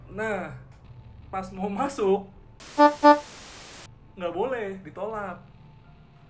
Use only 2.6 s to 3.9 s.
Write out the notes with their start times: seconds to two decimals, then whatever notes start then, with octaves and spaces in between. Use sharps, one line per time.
2.79 D4
3.04 D4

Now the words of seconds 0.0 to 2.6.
nah pas mau masuk